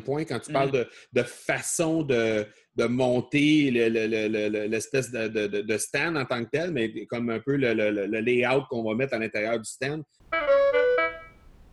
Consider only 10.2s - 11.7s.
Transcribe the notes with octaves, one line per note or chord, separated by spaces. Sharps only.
E4
D4
C#4 C#5
D4 B4
E4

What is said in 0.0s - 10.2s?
point, quand tu parles mm. de, façon de, monter l'espèce de, stand en tant que tel, mais comme un peu le, layout qu'on va mettre à l'intérieur du stand,